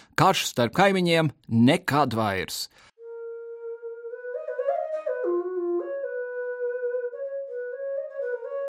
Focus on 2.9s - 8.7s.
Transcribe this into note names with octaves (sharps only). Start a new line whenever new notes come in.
A#4
B4
D#5
B4
C#5
F5
D#5
D#5
B4
F4
F#4
F4
C#5
B4
C#5
C#5
B4
C#5
D#5
C#5
B4
A#4
C#5